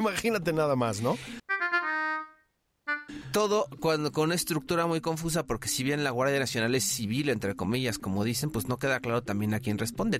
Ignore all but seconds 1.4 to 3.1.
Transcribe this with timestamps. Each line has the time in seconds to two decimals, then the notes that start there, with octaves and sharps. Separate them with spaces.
1.50 G4
1.61 F4
1.72 F4
1.84 D#4
2.88 D4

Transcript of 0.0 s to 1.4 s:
Imagínate nada más, ¿no?